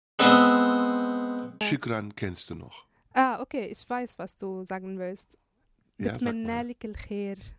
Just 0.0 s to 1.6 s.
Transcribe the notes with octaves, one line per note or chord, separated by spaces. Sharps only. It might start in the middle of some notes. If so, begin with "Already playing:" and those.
G#3 B3 C4 C5 E5 D#6